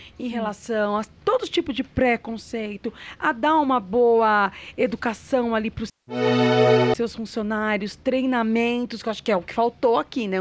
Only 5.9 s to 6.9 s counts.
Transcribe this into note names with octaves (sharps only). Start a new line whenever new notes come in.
B2 A4 D#5 F#5